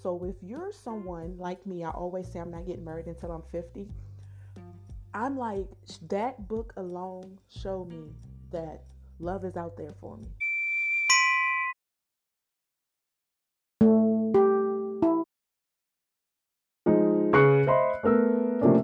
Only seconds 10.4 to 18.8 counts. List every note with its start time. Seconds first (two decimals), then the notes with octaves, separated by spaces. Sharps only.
10.41 D7
11.10 C6 B6 D#7
13.81 A3
14.34 G4
15.02 E4
16.86 F3 G#3 D#4
17.33 C#3 B4 C#6 F#6 C7 C#7
17.67 C5 D#5 E5 B5 C6
18.03 A3 B3 A#4 E6
18.61 C3 F3 A3 A#3 C#4 D4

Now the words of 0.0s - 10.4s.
So if you're someone like me, I always say I'm not getting married until I'm 50. I'm like that book alone showed me that love is out there for me.